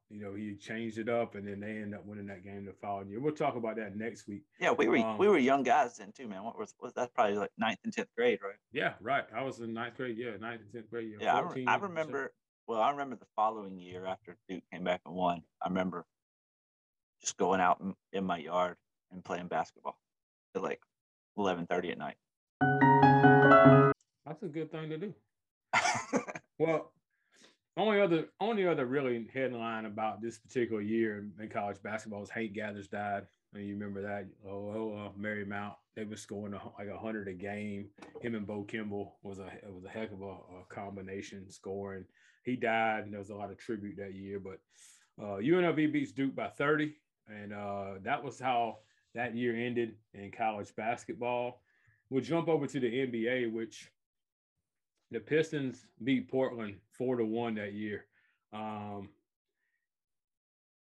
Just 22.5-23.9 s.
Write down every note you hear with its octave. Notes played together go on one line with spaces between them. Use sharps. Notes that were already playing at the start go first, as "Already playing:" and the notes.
C#3 F#5 F#6
C#3 A#5 A#6
C#3 G#5 G#6
C#3 F#5 F#6
C#4 F#6
E5 E6
C#3
D#6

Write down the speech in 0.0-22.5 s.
You know, he changed it up, and then they end up winning that game the following year. We'll talk about that next week. Yeah, we were um, we were young guys then too, man. What was was that? Probably like ninth and tenth grade, right? Yeah, right. I was in ninth grade. Yeah, ninth and tenth grade. Yeah, yeah I, I remember. Well, I remember the following year after Duke came back and won. I remember just going out in, in my yard and playing basketball at like eleven thirty at night.